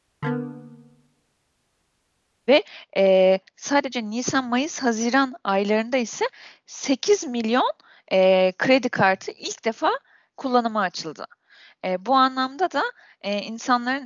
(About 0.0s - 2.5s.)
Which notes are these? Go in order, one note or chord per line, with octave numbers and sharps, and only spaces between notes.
D3 A#3 B3